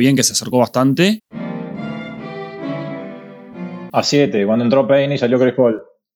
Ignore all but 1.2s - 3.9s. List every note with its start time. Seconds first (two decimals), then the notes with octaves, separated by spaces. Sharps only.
1.32 D#3 F3 G3 A#3 C4
1.72 D2 C3 E3 F5
2.17 E3 G4
2.59 D3 E3 G3 C#4 E4
2.89 G3 B3
3.52 B2 F3 F#3 F4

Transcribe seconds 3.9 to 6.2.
A 7, cuando entró Payne y salió Chris Paul.